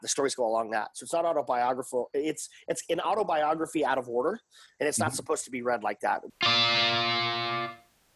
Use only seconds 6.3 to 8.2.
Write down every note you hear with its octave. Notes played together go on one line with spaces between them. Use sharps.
F4 D5